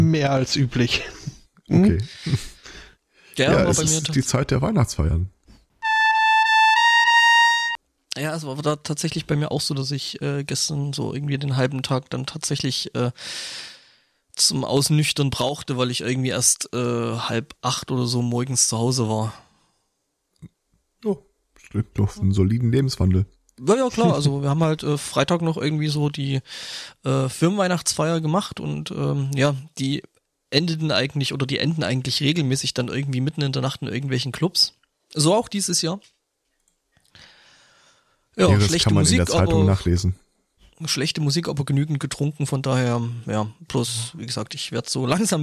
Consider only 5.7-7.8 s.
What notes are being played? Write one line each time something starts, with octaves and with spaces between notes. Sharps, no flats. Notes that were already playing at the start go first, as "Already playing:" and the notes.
A5
A5
A5
A#5
A#5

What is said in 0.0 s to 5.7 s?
mehr als üblich. Hm? Okay. Ja, Ja, war es bei mir ist die Zeit der Weihnachtsfeiern.